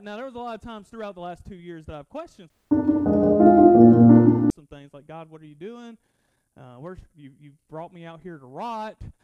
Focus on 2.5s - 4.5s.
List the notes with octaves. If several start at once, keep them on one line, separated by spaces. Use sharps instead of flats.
D4
D4
G#3
G#3
F4
F4
A#2
A#2
D4
D4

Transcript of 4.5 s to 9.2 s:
some things like, God, what are you doing? Uh, you you brought me out here to rot?